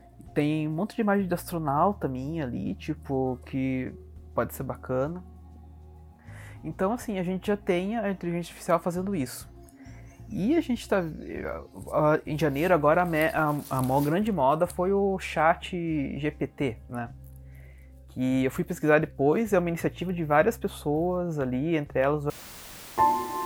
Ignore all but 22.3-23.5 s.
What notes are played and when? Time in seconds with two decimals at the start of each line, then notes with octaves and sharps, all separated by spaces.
22.98 A5 C6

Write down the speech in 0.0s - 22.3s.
Tem um monte de imagem de astronauta minha ali, tipo, que pode ser bacana. Então, assim, a gente já tem a inteligência artificial fazendo isso. E a gente tá. Em janeiro, agora a, a, a grande moda foi o chat GPT, né? Que eu fui pesquisar depois, é uma iniciativa de várias pessoas ali, entre elas o